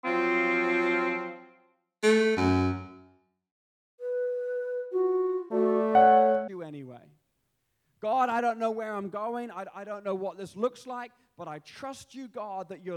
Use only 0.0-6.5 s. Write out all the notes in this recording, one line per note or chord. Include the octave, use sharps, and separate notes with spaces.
F3 F#3 C4 F4
A3
F#2
B4
F4 F#4
A3 F#4 D5
C#5 F#5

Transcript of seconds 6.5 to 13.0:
you anyway. God, I don't know where I'm going. I, I don't know what this looks like, but I trust you, God, that you're